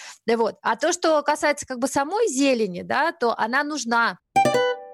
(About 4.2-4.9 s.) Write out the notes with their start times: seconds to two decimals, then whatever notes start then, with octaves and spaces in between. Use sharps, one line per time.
4.36 G5
4.45 D5
4.54 B4